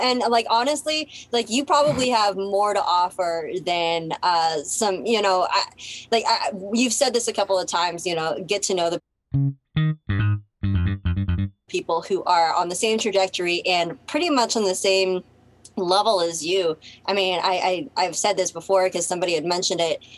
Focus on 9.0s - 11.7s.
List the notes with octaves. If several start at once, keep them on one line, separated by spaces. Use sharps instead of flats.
C#3
D#3
G2
G#2
G2
F2
G2
F2
G2
F2
G2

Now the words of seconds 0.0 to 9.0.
And like honestly, like you probably have more to offer than uh some, you know, I, like I, you've said this a couple of times, you know, get to know the